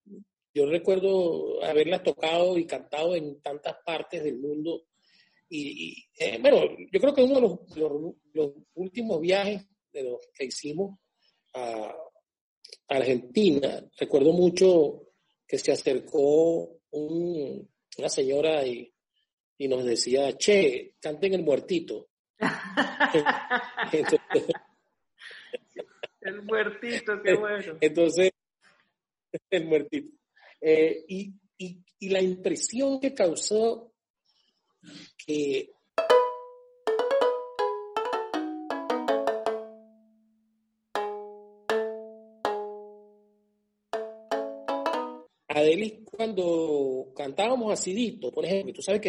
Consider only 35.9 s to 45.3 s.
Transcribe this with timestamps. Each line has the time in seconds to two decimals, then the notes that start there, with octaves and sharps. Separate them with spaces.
35.98 E5
36.10 B4 D#5
36.87 A4
36.99 B4
37.11 C#5
37.21 B4 D#5
37.59 G#4 B4
37.96 A4
38.05 B4
38.13 F#4 A4
38.34 D#4 F#4
38.70 C#4 E4
38.90 B3 D#4
39.08 A3 C#4
39.27 A3
39.46 A3
40.95 G#3
41.70 A3
42.45 G#3
43.93 A3
44.31 A3 C#4
44.68 C#4 E4
44.86 E4
44.93 B3 D#4